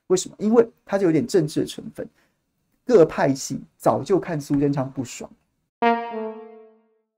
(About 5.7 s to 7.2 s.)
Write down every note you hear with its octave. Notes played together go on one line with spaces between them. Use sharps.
A#3
A3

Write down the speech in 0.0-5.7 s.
为什么？因为他就有点政治的成分。各派系早就看苏贞昌不爽，